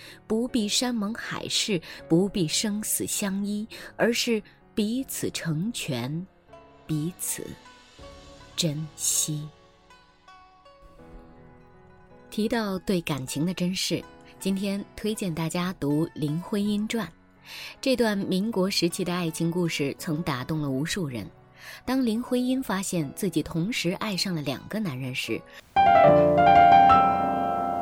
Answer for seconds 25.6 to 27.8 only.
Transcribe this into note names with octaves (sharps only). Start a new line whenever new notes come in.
G5
F5
E5
F2 D3 D5
F5
G5
F5
G5
E6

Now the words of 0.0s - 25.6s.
不必山盟海誓，不必生死相依，而是彼此成全，彼此珍惜。提到对感情的珍视，今天推荐大家读《林徽因传》，这段民国时期的爱情故事曾打动了无数人。当林徽因发现自己同时爱上了两个男人时，